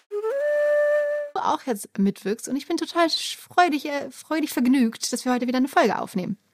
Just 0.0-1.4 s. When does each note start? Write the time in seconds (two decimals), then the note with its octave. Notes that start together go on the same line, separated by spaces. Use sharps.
0.12 G#4
0.22 A4
0.31 C#5
0.41 D5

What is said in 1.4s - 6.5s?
auch jetzt mitwirkst und ich bin total freudig, äh, freudig vergnügt, dass wir heute wieder eine Folge aufnehmen.